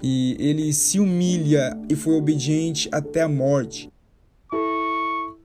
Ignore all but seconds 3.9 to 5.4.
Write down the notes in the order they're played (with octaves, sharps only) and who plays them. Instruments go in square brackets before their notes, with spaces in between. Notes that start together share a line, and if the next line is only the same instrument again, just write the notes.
[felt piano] E4 A4 [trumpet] C#6